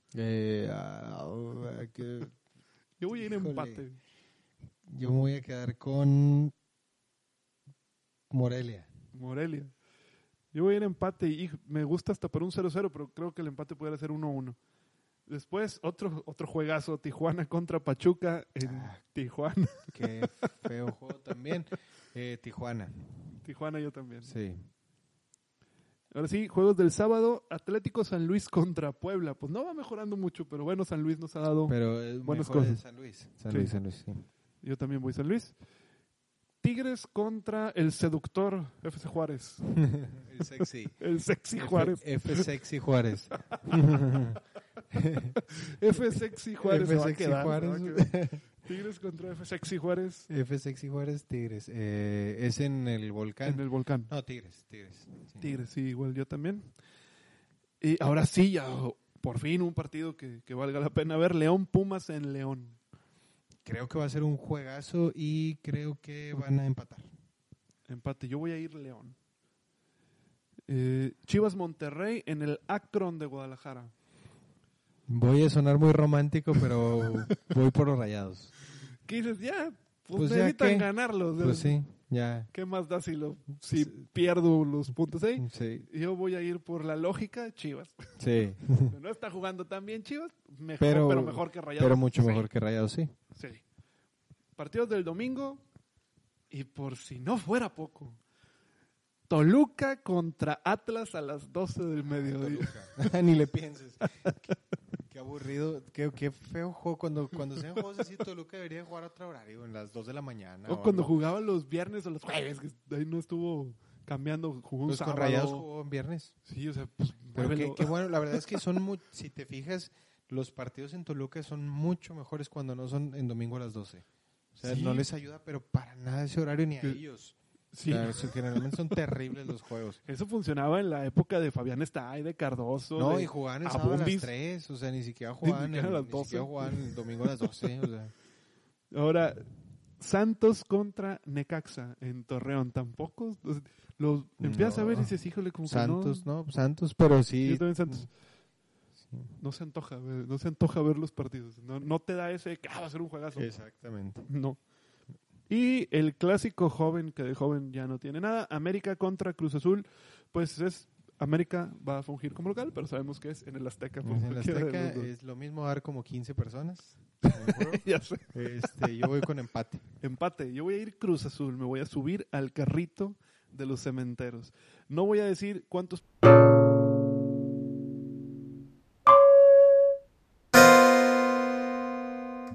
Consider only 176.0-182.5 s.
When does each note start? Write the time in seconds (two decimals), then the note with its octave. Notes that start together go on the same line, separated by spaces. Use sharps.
176.23 A#2 C#3 A4
179.07 C#5 C6 D6
180.54 B3 F4 A#4 C5 D#5 A#5